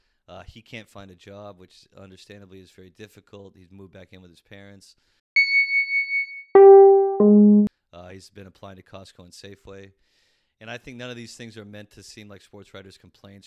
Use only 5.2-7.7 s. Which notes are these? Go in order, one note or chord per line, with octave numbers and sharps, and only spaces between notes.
C#7
G4
G#3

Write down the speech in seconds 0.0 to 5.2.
Uh, he can't find a job, which understandably is very difficult. He's moved back in with his parents.